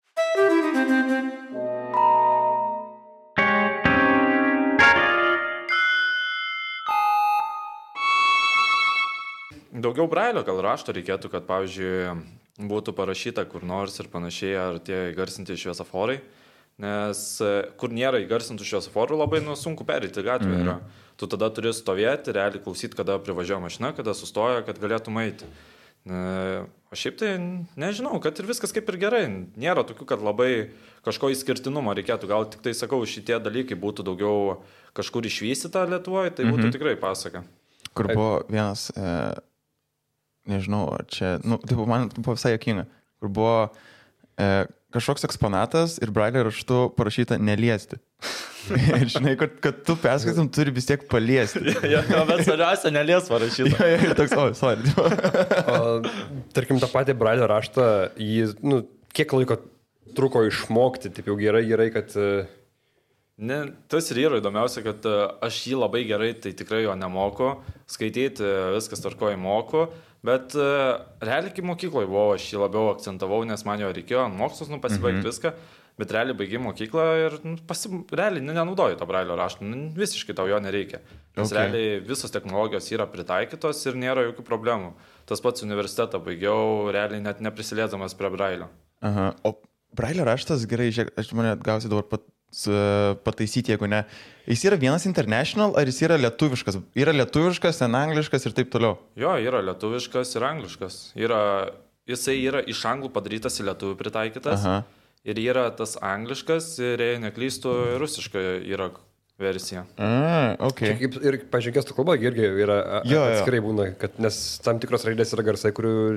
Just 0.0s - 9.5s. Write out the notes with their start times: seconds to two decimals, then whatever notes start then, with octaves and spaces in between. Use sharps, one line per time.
0.17 E5
0.36 G4
0.50 E4
0.62 D#4
0.74 C4
0.88 C4
1.09 C4
1.52 B2 A3 D#5
1.94 A#5 B5
3.38 G#3 G4 C#5
3.85 C4 C#4 D#4 G4 C#5
4.79 G#4 A#4 C#5 F5
4.96 F4 D5 D#5 F5
5.69 E6 F#6 C7
6.86 G#5 A5 D#6
7.98 C#6 E6